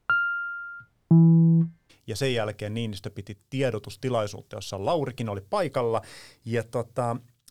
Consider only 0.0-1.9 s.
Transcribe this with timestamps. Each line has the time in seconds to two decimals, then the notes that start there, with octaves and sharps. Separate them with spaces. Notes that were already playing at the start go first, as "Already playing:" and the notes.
0.10 F6
1.11 E3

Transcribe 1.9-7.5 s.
Ja sen jälkeen Niinistö piti tiedotustilaisuutta, jossa Laurikin oli paikalla. Ja tota,